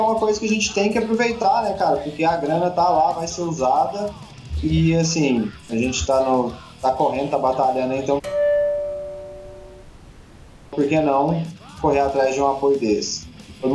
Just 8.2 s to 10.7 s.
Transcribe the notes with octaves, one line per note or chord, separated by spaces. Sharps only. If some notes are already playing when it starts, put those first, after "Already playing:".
F#3 D5